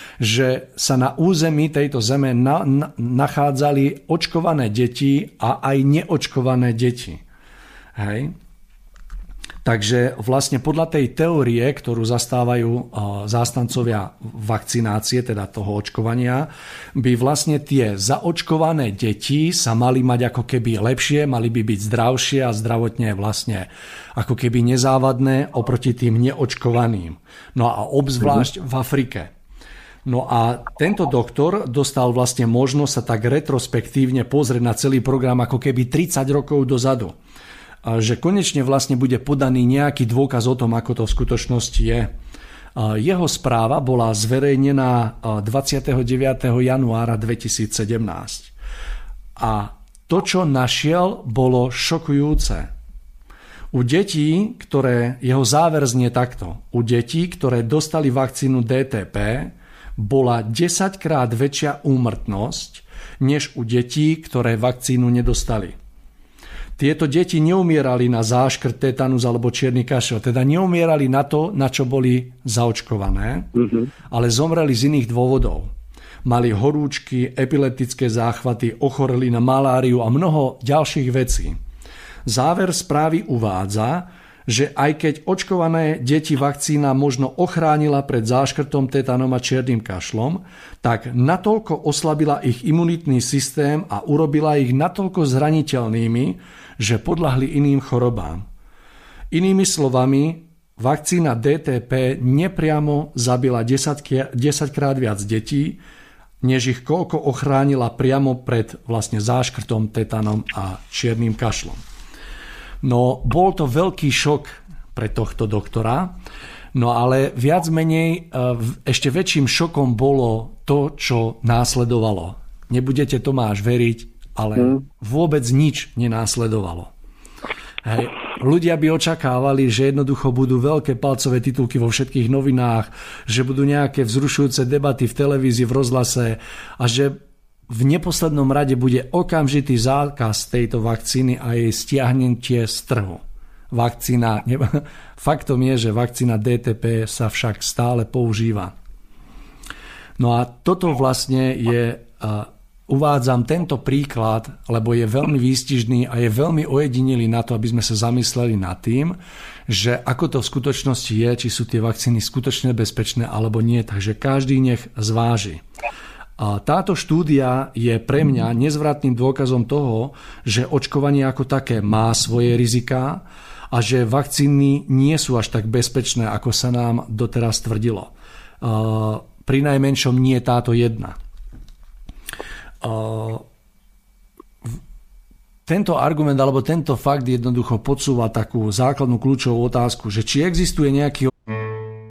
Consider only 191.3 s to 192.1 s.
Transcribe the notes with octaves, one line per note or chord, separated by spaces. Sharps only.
A2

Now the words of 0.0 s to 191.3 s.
že sa na území tejto zeme na, na, nachádzali očkované deti a aj neočkované deti. Hej? Takže vlastne podľa tej teórie, ktorú zastávajú eh, zástancovia vakcinácie, teda toho očkovania, by vlastne tie zaočkované deti sa mali mať ako keby lepšie, mali by byť zdravšie a zdravotne vlastne ako keby nezávadné oproti tým neočkovaným. No a obzvlášť v Afrike. No a tento doktor dostal vlastne možnosť sa tak retrospektívne pozrieť na celý program ako keby 30 rokov dozadu že konečne vlastne bude podaný nejaký dôkaz o tom, ako to v skutočnosti je. Jeho správa bola zverejnená 29. januára 2017. A to, čo našiel, bolo šokujúce. U detí, ktoré, jeho záver znie takto, u detí, ktoré dostali vakcínu DTP, bola 10 krát väčšia úmrtnosť, než u detí, ktoré vakcínu nedostali. Tieto deti neumierali na záškrt, tetanus alebo čierny kašel. Teda neumierali na to, na čo boli zaočkované, mm-hmm. ale zomreli z iných dôvodov. Mali horúčky, epileptické záchvaty, ochoreli na maláriu a mnoho ďalších vecí. Záver správy uvádza, že aj keď očkované deti vakcína možno ochránila pred záškrtom, tetanom a čiernym kašlom, tak natoľko oslabila ich imunitný systém a urobila ich natoľko zraniteľnými, že podľahli iným chorobám. Inými slovami, vakcína DTP nepriamo zabila 10, 10 krát viac detí, než ich koľko ochránila priamo pred vlastne záškrtom, tetanom a čiernym kašlom. No, bol to veľký šok pre tohto doktora, no ale viac menej e, ešte väčším šokom bolo to, čo následovalo. Nebudete Tomáš veriť, ale hmm. vôbec nič nenásledovalo. Hej. Ľudia by očakávali, že jednoducho budú veľké palcové titulky vo všetkých novinách, že budú nejaké vzrušujúce debaty v televízii, v rozhlase a že v neposlednom rade bude okamžitý zákaz tejto vakcíny a jej stiahnutie z trhu. Vakcína, ne, faktom je, že vakcína DTP sa však stále používa. No a toto vlastne je uvádzam tento príklad, lebo je veľmi výstižný a je veľmi ojedinilý na to, aby sme sa zamysleli nad tým, že ako to v skutočnosti je, či sú tie vakcíny skutočne bezpečné alebo nie. Takže každý nech zváži. A táto štúdia je pre mňa nezvratným dôkazom toho, že očkovanie ako také má svoje riziká a že vakcíny nie sú až tak bezpečné, ako sa nám doteraz tvrdilo. Pri najmenšom nie táto jedna tento argument alebo tento fakt jednoducho podsúva takú základnú kľúčovú otázku, že či existuje nejaký